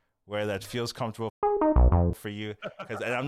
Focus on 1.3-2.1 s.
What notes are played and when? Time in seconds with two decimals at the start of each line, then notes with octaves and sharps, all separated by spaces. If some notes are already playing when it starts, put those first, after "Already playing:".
1.43 G#4
1.61 D#4
1.76 B1
1.92 F2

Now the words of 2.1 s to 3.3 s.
for you. Because and I'm